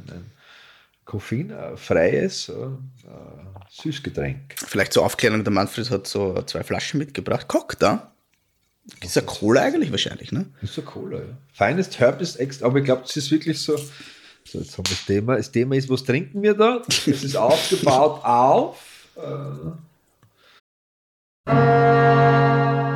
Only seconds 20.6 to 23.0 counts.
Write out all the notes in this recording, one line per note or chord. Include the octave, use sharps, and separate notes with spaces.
C#3 A#3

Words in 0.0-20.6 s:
ein koffeinfreies äh, äh, Süßgetränk. Vielleicht zur Aufklärung, der Manfred hat so zwei Flaschen mitgebracht. Cocktail. Ist ja Cola eigentlich wahrscheinlich, ne? Ist so Cola, ja. Finest Herbst Extra, aber ich glaube, das ist wirklich so. So, jetzt haben wir das Thema. Das Thema ist, was trinken wir da? Es ist aufgebaut auf. Äh,